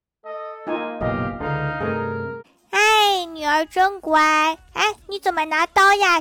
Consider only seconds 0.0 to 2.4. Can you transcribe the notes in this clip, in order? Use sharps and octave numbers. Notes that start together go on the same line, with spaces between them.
A4 D#5
A#3 D#4 F4 G#5
F#1 B1 A#2 G4 D#5 F5
C#2 D3 D#4 F5
G2 C3 A3 G#4 A#4